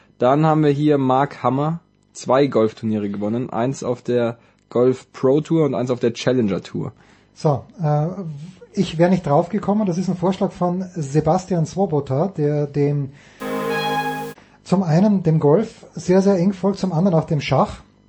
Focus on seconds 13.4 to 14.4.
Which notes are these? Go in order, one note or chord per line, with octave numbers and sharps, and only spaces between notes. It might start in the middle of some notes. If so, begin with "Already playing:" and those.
Already playing: D#3 G#3 C4
G#5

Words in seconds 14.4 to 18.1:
zum einen dem Golf sehr, sehr eng folgt, zum anderen auch dem Schach.